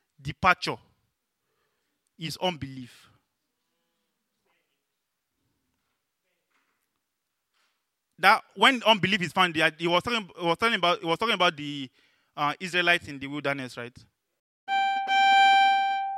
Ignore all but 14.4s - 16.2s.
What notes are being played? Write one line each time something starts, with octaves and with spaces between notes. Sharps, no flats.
G5
G5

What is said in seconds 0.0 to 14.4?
departure is unbelief. That when unbelief is found, he was talking, he was talking about, he was talking about the uh, Israelites in the wilderness, right?